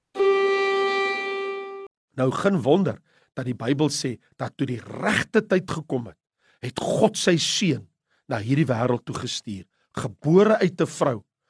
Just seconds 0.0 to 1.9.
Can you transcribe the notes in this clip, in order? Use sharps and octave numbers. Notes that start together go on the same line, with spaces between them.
G4